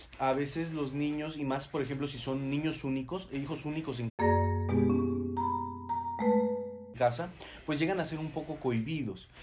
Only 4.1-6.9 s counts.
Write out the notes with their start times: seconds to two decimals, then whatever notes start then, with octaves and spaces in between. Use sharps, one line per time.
4.19 F#2 A#3 G#4 D5 A#6
4.69 B2 G#3 B3 E4 G4 G#4
4.90 C#4
5.37 A#5 B5
5.89 A#5
6.19 G#3 A3 B4